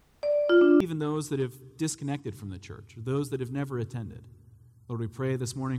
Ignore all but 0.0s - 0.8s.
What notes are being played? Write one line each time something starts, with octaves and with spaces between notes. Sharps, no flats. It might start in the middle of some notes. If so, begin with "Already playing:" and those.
D5
F4
D4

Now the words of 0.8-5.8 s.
even those that have disconnected from the church, or those that have never attended. Lord, we pray this morning